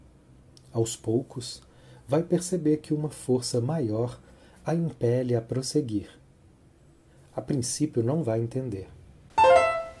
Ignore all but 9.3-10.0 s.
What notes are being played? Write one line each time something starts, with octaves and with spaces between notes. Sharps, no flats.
A5
C5
F5
E5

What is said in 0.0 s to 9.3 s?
aos poucos, vai perceber que uma força maior a impele a prosseguir. A princípio não vai entender,